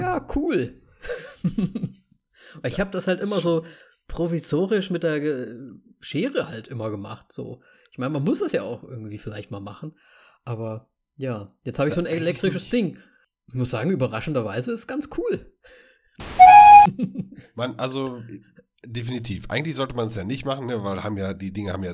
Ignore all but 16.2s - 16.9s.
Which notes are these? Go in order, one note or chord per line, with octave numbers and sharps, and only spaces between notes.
F#5
G#5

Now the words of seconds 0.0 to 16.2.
ja, cool. ich habe das halt immer so provisorisch mit der Schere halt immer gemacht. So, ich meine, man muss das ja auch irgendwie vielleicht mal machen, aber ja, jetzt habe ich so ein eigentlich elektrisches. Ding. Ich muss sagen, überraschenderweise ist ganz cool.